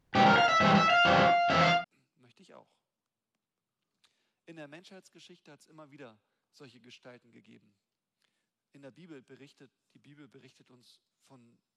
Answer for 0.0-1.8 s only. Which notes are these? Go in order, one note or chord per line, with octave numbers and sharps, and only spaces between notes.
G#2 E3 G3 G4
A#4
F5
E5
G#2 E3 G3 E5
E5
F5
F2 E3 G3
F2 E3 E5
F5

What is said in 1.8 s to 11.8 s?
möchte ich auch. In der Menschheitsgeschichte hat es immer wieder solche Gestalten gegeben. In der Bibel berichtet, die Bibel berichtet uns von